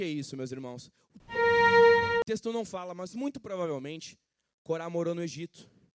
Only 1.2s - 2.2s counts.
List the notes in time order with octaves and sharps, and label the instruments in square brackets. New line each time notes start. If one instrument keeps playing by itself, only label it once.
[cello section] A#4